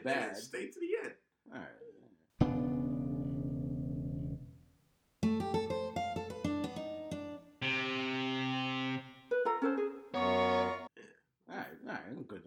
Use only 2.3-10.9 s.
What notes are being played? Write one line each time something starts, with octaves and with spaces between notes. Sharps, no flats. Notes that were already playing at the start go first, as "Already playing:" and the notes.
E1 C#3 B3 D4
A3
G4
A4
C5
F5
A4
B4
D4
B3
D#4
D4
C3
B4
F4 A4 A#5
C#4 A4 C5
G#4
F#2 B3 F4 C#5 A#5 C#6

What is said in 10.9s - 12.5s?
all right, all right. I'm good.